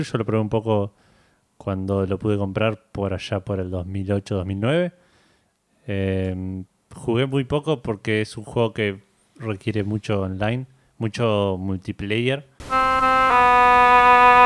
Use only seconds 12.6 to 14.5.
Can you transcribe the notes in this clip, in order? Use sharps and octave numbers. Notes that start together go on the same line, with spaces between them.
C4
C4
B3